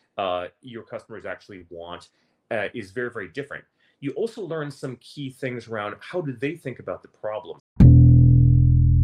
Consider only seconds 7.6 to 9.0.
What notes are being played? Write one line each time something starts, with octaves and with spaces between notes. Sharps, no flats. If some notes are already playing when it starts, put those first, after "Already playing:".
E1